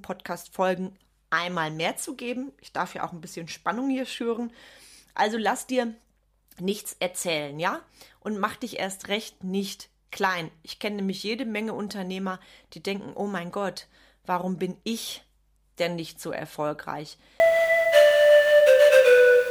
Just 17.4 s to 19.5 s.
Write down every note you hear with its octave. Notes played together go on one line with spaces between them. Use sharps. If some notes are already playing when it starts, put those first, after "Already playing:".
Already playing: E5
D5
C5
D5
C5
B4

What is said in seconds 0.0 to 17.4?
Podcast-Folgen einmal mehr zu geben. Ich darf ja auch ein bisschen Spannung hier schüren. Also lass dir nichts erzählen, ja? Und mach dich erst recht nicht klein. Ich kenne nämlich jede Menge Unternehmer, die denken, oh mein Gott, warum bin ich denn nicht so erfolgreich?